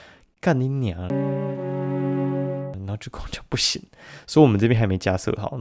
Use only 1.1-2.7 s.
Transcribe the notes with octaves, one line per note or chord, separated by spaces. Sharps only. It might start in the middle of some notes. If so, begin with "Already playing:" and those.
Already playing: C#3 G3 C#4
C#3 F#3 C#4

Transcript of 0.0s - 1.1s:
干你娘！